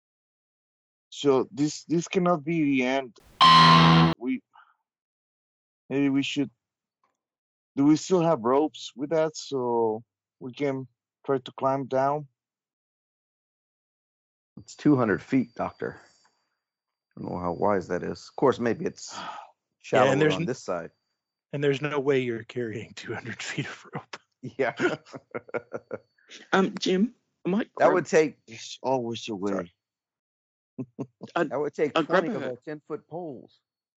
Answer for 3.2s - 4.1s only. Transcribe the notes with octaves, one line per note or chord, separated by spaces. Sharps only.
E2 C6